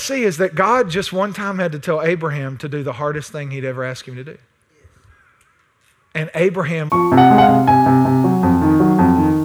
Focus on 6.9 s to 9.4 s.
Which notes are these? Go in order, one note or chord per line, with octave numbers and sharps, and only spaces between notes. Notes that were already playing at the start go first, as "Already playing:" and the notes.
F3 C#6
C3
F#5
G#3
F#5
F5
C3
C3 G#5
C3
C3
F#3
F2
D#3
F#3
F2
D#3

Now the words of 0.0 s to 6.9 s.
see is that God just one time had to tell Abraham to do the hardest thing he'd ever asked him to do. And Abraham,